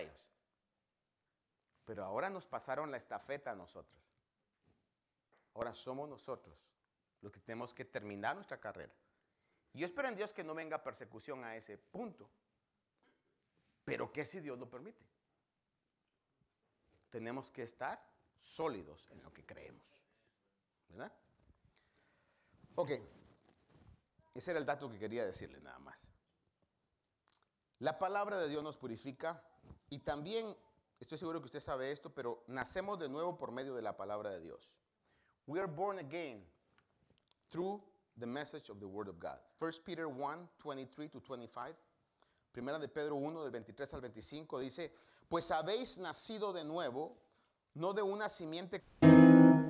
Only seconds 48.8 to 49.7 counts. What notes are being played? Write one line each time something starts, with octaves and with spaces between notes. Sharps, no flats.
D#3 E3 C4 D#4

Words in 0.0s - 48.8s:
ellos. Pero ahora nos pasaron la estafeta a nosotros. Ahora somos nosotros los que tenemos que terminar nuestra carrera. Y yo espero en Dios que no venga persecución a ese punto. Pero ¿qué si Dios lo permite? Tenemos que estar sólidos en lo que creemos. ¿Verdad? Ok. Ese era el dato que quería decirle nada más. La palabra de Dios nos purifica y también, estoy seguro que usted sabe esto, pero nacemos de nuevo por medio de la palabra de Dios. We are born again through the message of the Word of God. 1 Peter 1, 23 to 25. Primera de Pedro 1, del 23 al 25, dice, pues habéis nacido de nuevo, no de una simiente